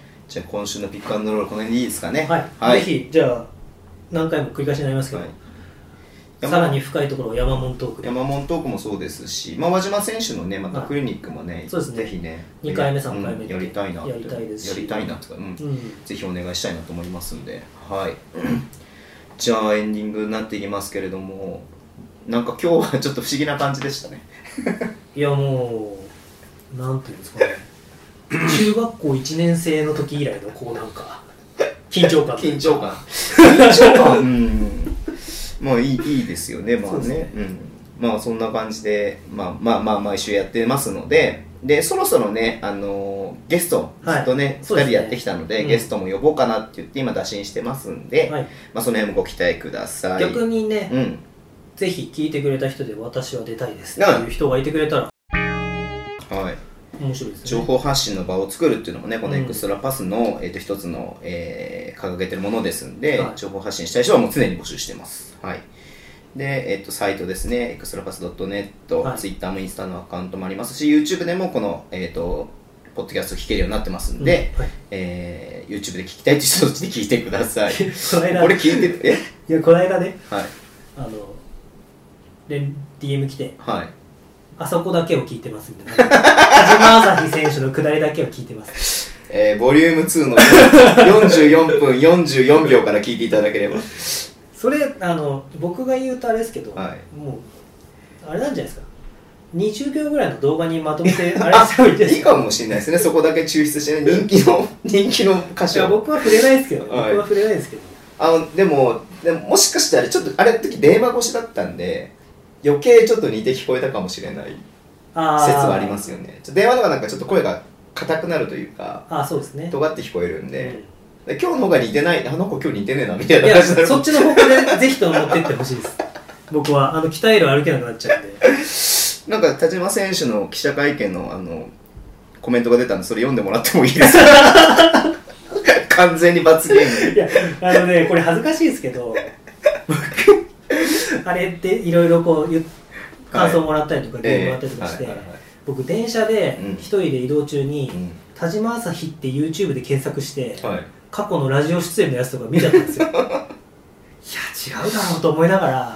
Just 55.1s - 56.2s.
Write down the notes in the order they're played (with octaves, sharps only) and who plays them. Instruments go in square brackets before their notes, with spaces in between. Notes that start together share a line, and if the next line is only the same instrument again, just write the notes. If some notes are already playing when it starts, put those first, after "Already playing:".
[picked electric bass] C2 [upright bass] F3 [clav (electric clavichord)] D4 D#4 D5 [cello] G#4